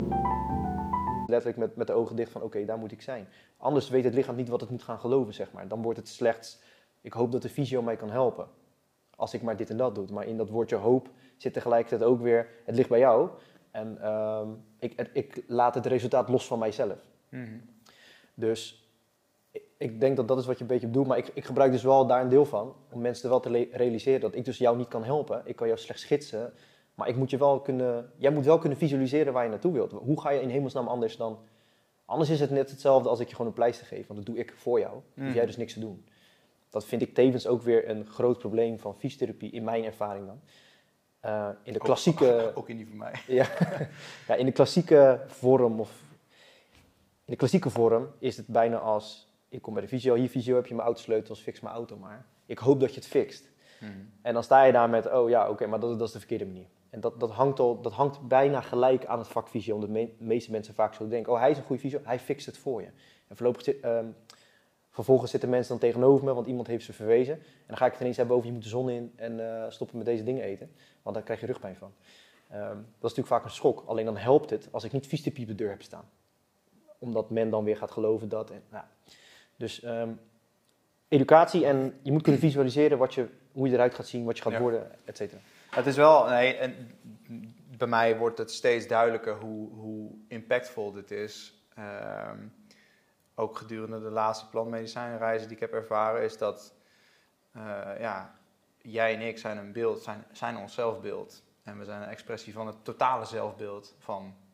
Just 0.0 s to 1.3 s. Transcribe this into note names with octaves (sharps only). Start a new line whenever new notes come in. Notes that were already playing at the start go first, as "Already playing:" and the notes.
Already playing: C#2 B2 F#3 A3
G5
B5
A5
E2 D3 G3 G5
F#5
A5
B5
B2 G3 A5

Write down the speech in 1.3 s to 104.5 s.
Letterlijk met, met de ogen dicht van oké, daar moet ik zijn. Anders weet het lichaam niet wat het moet gaan geloven, zeg maar. Dan wordt het slechts ik hoop dat de fysio mij kan helpen. Als ik maar dit en dat doe. Maar in dat woordje hoop zit tegelijkertijd ook weer, het ligt bij jou. En uh, ik, ik, laat het resultaat los van mijzelf. Mm Dus ik, ik, denk dat dat is wat je een beetje bedoelt. Maar ik, ik gebruik dus wel daar een deel van. Om mensen er wel te realiseren dat ik dus jou niet kan helpen. Ik kan jou slechts schetsen. Maar ik moet je wel kunnen, jij moet wel kunnen visualiseren waar je naartoe wilt. Hoe ga je in hemelsnaam anders dan... Anders is het net hetzelfde als ik je gewoon een pleister geef. Want dat doe ik voor jou. Mm Hoef jij dus niks te doen dat vind ik tevens ook weer een groot probleem van fysiotherapie, in mijn ervaring dan. Uh, in de klassieke... Ook, ook, in die van mij. ja, ja, in de klassieke vorm of... In de klassieke vorm is het bijna als... Ik kom bij de fysio, hier fysio heb je mijn autosleutels, fix mijn auto maar. Ik hoop dat je het fixt. Hmm. En dan sta je daar met, oh ja, oké, maar dat, dat, is de verkeerde manier. En dat, dat, hangt al, dat hangt bijna gelijk aan het vak fysio, omdat de meeste mensen vaak zo denken, oh hij is een goede fysio, hij fixt het voor je. En voorlopig um, Vervolgens zitten mensen dan tegenover me, want iemand heeft ze verwezen. En dan ga ik het ineens hebben over je moet de zon in en uh, stoppen met deze dingen eten. Want daar krijg je rugpijn van. Um, dat is natuurlijk vaak een schok. Alleen dan helpt het als ik niet fysiotherapie op de deur heb staan. Omdat men dan weer gaat geloven dat. En, nou. Dus um, educatie en je moet kunnen visualiseren wat je, hoe je eruit gaat zien, wat je gaat ja. worden, et cetera. Het is wel, nee, en bij mij wordt het steeds duidelijker hoe, hoe impactvol dit is. Um, ook gedurende de laatste plantmedicijnreizen die ik heb ervaren, is dat uh, ja, jij en ik zijn een beeld, zijn, zijn ons zelfbeeld. En we zijn een expressie van het totale zelfbeeld van